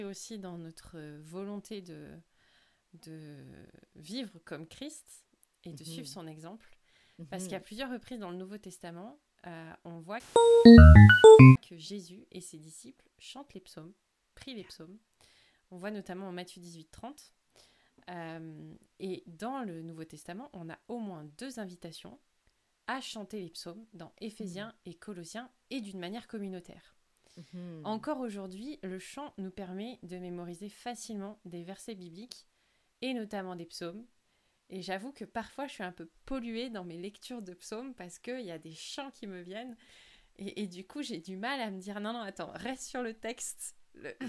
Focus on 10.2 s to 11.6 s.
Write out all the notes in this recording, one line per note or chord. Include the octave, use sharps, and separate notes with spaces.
A#4
A#3
D#2
G#2
F#6
A4
C3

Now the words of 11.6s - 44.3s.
que Jésus et ses disciples chantent les psaumes, prient les psaumes. On voit notamment en Matthieu 18, 30, euh, et dans le Nouveau Testament, on a au moins deux invitations à chanter les psaumes dans Éphésiens mhm. et Colossiens et d'une manière communautaire. Mhm. Encore aujourd'hui, le chant nous permet de mémoriser facilement des versets bibliques et notamment des psaumes. Et j'avoue que parfois je suis un peu polluée dans mes lectures de psaumes parce qu'il y a des chants qui me viennent. Et, et du coup, j'ai du mal à me dire non, non, attends, reste sur le texte